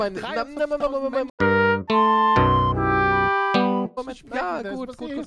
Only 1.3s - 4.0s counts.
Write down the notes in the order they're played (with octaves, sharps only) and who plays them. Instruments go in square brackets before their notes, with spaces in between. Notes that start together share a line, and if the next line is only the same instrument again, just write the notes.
[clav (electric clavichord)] G2 [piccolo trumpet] A#4
[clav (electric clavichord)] A3 [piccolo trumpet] A5 [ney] C6
[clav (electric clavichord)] B1 F#2 B2
[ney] E4 [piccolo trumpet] G4
[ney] B5
[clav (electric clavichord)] G3 B3